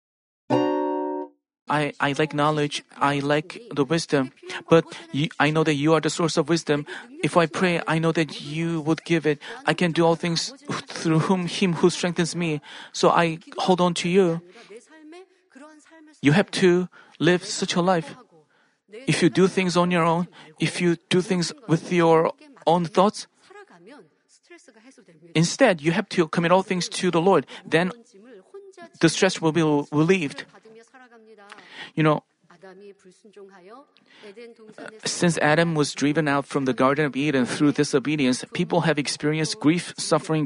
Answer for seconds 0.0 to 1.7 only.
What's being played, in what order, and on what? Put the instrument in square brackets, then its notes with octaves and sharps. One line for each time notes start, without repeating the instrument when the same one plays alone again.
[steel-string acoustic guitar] D4 F#4 C5 G#5 A#5